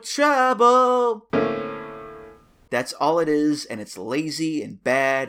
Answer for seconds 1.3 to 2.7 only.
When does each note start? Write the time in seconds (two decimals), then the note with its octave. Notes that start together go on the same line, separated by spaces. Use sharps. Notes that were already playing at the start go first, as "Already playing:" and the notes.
1.33 A2 D3 A#3 C4 C#4 E4